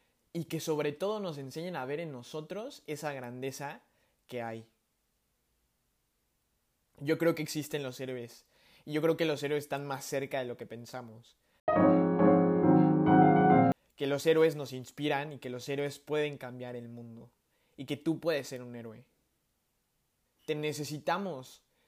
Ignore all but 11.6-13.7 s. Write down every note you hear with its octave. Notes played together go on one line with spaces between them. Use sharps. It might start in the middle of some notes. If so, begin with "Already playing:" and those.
D#5
G#2 F3 G#3 C4 C#5
G#2 F3 G#3 C4 C#5
G#2 D#3 F#3 C4
G#2 D#3 F#3 C4 F#5
F5
F#5
A#2 F3 C4 F5